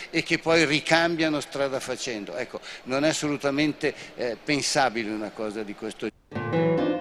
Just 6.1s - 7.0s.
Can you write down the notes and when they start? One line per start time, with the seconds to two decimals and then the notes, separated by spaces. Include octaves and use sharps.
6.31 A#2 D3
6.53 E3 F#3
6.77 D4 D#4 F4 C5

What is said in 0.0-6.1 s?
e che poi ricambiano strada facendo. Ecco, non è assolutamente eh, pensabile una cosa di questo